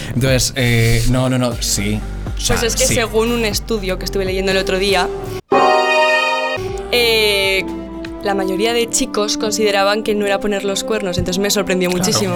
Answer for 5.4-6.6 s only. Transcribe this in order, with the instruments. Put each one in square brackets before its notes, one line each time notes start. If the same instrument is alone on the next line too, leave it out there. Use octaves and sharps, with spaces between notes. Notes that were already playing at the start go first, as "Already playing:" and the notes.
[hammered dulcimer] C4 F#4 A#4 [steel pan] G4 C#5 [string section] D#5 A#5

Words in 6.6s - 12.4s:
eh, la mayoría de chicos consideraban que no era poner los cuernos, entonces me sorprendió muchísimo.